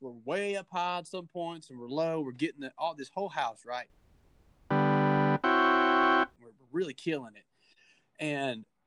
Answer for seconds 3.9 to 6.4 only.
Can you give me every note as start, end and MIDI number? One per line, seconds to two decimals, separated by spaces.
4.70 5.36 50
4.70 5.36 55
4.70 5.36 59
5.44 6.23 60
5.44 6.23 64
5.44 6.23 66
5.44 6.23 73
5.44 6.23 79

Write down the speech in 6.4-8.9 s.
We're, we're really killing it. And